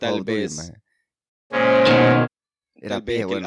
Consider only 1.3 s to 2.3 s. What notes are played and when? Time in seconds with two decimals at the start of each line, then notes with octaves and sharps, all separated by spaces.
1.52 E2 A#2 C#3 G#3 C#4 C5
1.86 B2 D#3